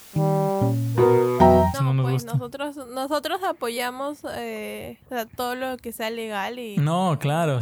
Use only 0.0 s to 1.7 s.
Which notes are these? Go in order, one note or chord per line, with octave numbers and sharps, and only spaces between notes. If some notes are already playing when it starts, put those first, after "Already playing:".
D#3 G3
A#2 C#4
B2 B3 A#4
F2 B2 E3 F#3 E5 G5 A#5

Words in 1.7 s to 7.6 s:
si no nos pues gusta. nosotros nosotros apoyamos eh, o sea, todo lo que sea legal y No, claro, o